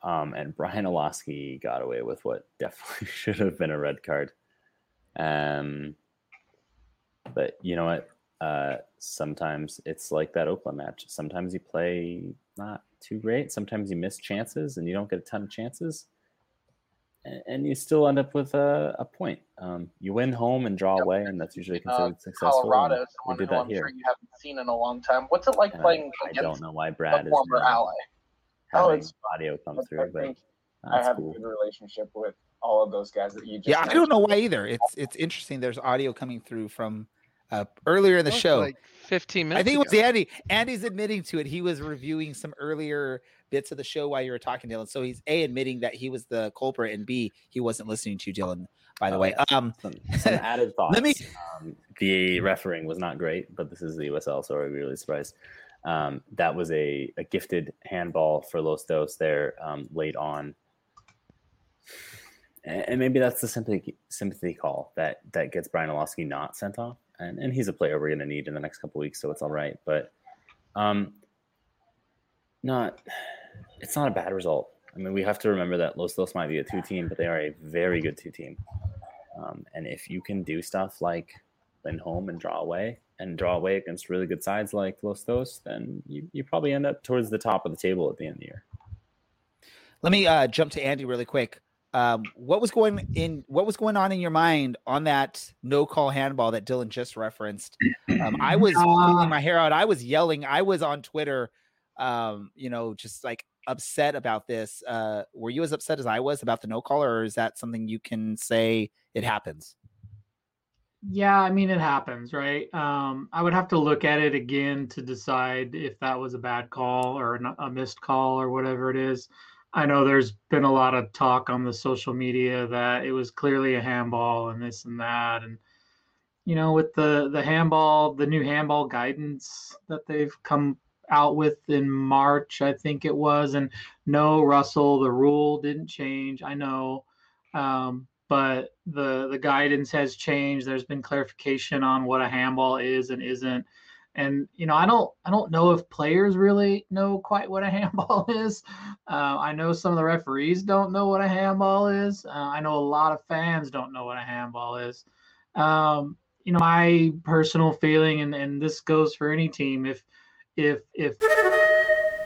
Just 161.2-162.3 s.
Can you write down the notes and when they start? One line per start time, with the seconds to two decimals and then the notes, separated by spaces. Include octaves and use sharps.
161.22 A4
161.29 D#5
161.36 A4
161.44 F#4
161.51 D#5